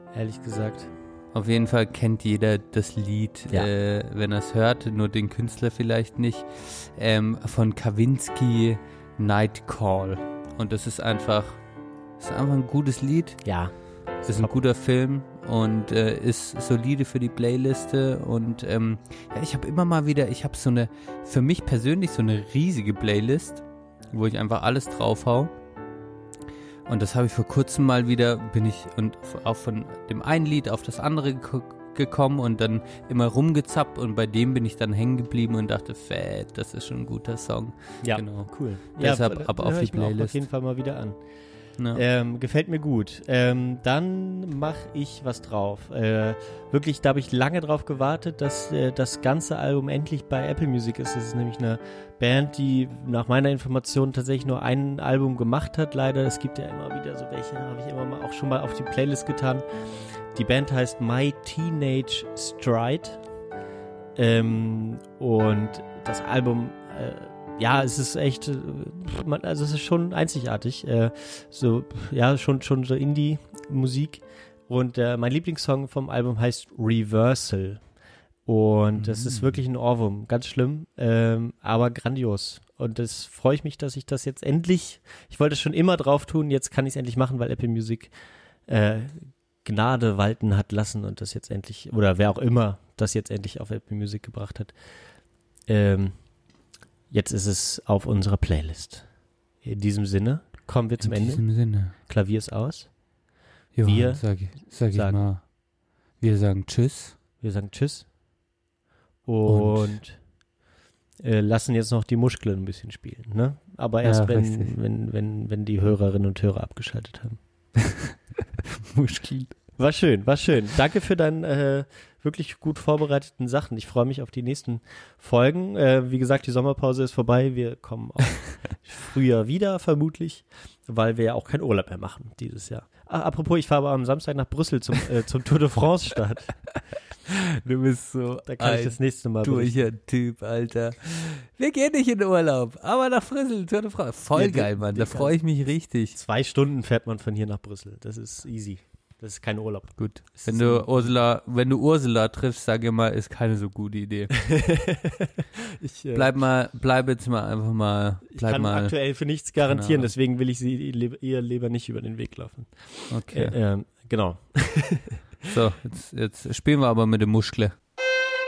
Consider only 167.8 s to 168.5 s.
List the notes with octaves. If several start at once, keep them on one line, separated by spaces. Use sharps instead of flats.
C5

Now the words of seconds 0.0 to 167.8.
Ehrlich gesagt. Auf jeden Fall kennt jeder das Lied, Ja. äh, wenn er es hört, nur den Künstler vielleicht nicht, ähm, von Kawinski Night Call. Und das ist einfach, ist einfach ein gutes Lied. Ja. Das ist ein guter Film und äh, ist solide für die Playliste und ähm, ja, ich habe immer mal wieder, ich habe so eine, für mich persönlich so eine riesige Playlist, wo ich einfach alles draufhau. Und das habe ich vor kurzem mal wieder, bin ich und auch von dem einen Lied auf das andere geko- gekommen und dann immer rumgezappt und bei dem bin ich dann hängen geblieben und dachte, fett, das ist schon ein guter Song. Ja, genau. cool. Deshalb ja, ab auf die Playlist. auf jeden Fall mal wieder an. Ja. Ähm, gefällt mir gut. Ähm, dann mache ich was drauf. Äh, wirklich, da habe ich lange drauf gewartet, dass äh, das ganze Album endlich bei Apple Music ist. Das ist nämlich eine Band, die nach meiner Information tatsächlich nur ein Album gemacht hat. Leider, es gibt ja immer wieder so welche, habe ich immer mal auch schon mal auf die Playlist getan. Die Band heißt My Teenage Stride. Ähm, und das Album, äh, ja, es ist echt, äh, man, also es ist schon einzigartig. Äh, so, ja, schon, schon so Indie-Musik. Und äh, mein Lieblingssong vom Album heißt Reversal. Und das ist wirklich ein Ohrwurm, ganz schlimm, ähm, aber grandios. Und das freue ich mich, dass ich das jetzt endlich, ich wollte es schon immer drauf tun, jetzt kann ich es endlich machen, weil Apple Music äh, Gnade walten hat lassen und das jetzt endlich, oder wer auch immer das jetzt endlich auf Apple Music gebracht hat. Ähm, jetzt ist es auf unserer Playlist. In diesem Sinne kommen wir zum In Ende. diesem Sinne. Klavier ist aus. Johann, wir sag, ich- sag ich sagen- mal, wir sagen Tschüss. Wir sagen Tschüss. Und, äh, lassen jetzt noch die Muskeln ein bisschen spielen, ne? Aber erst Ja, wenn, richtig. wenn, wenn, wenn die Hörerinnen und Hörer abgeschaltet haben. Muskeln. War schön, war schön. Danke für deinen äh, wirklich gut vorbereiteten Sachen. Ich freue mich auf die nächsten Folgen. Äh, wie gesagt, die Sommerpause ist vorbei. Wir kommen auch früher wieder, vermutlich, weil wir ja auch keinen Urlaub mehr machen dieses Jahr. Ah, apropos, ich fahre am Samstag nach Brüssel zum, äh, zum Tour de France Start. Du bist so Da kann ich das nächste Mal durcher Typ, Alter. Wir gehen nicht in Urlaub, aber nach Brüssel, Tour de France. Voll Ja, geil, Mann. Da freue ich mich richtig. Zwei Stunden fährt man von hier nach Brüssel. Das ist easy. Das ist kein Urlaub. Gut. Wenn du Ursula, wenn du Ursula triffst, sag ihr mal, ist keine so gute Idee. Ich, äh, Bleib mal, bleib jetzt mal einfach mal, ich kann mal. aktuell für nichts garantieren, Ahnung. deswegen will ich sie ihr lieber nicht über den Weg laufen. Okay. Äh, ähm, genau. So, jetzt, jetzt spielen wir aber mit dem Muschle.